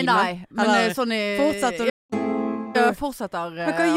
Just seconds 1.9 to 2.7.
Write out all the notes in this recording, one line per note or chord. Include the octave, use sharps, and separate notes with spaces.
A3 C4 E4 G#4